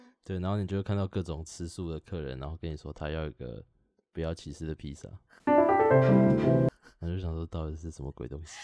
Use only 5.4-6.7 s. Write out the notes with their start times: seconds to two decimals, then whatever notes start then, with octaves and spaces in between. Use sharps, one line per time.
5.47 D4
5.58 E4
5.69 G4
5.79 A4
5.91 C3 C5
6.08 G3 E4 G4
6.26 D2
6.44 C3 E3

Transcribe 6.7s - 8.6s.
我就想说到底是什么鬼东西？